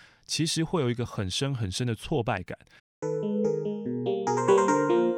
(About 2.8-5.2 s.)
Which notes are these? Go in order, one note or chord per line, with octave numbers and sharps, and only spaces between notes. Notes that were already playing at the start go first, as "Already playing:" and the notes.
D#3 A4 B4
G#3
D#3 G#4 A#4
G#3
B2
G3 A#3
B2 G#4 A#4
A#4 C5
G3 A#3 B4 C#5
A#4 C5
D3 A#4 C5
F3 A#3